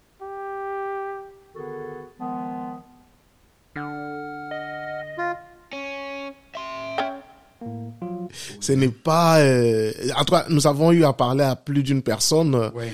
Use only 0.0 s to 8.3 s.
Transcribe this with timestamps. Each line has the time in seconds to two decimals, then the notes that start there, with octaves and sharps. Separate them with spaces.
0.22 G4
1.55 D3 D#3 B3 F#4 G#4 A4
2.20 D#3 F3 G#3 B3
3.76 D3 F#5 F6
4.51 D#5
5.18 F4
5.73 C#4
6.55 E5 C6
6.98 C#4 C#5 G5
7.61 A2 A#3
8.02 F3 F#3 F4